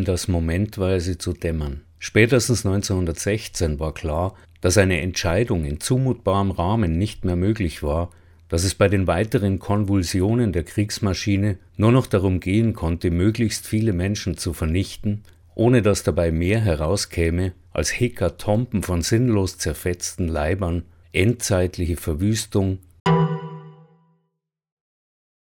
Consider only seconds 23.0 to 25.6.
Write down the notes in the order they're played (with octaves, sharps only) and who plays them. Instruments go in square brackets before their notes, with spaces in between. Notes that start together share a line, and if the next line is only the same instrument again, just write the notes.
[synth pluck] D#3 E3 G4 B5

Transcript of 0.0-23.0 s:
das momentweise zu dämmern. Spätestens 1916 war klar, dass eine Entscheidung in zumutbarem Rahmen nicht mehr möglich war, dass es bei den weiteren Konvulsionen der Kriegsmaschine nur noch darum gehen konnte, möglichst viele Menschen zu vernichten, ohne dass dabei mehr herauskäme als Hekatomben von sinnlos zerfetzten Leibern endzeitliche Verwüstung,